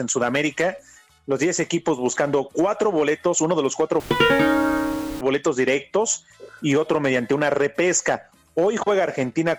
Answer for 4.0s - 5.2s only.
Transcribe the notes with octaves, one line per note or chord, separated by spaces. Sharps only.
B4
A#4
C#4
D#4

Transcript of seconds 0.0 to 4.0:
en Sudamérica. Los 10 equipos buscando cuatro boletos, uno de los cuatro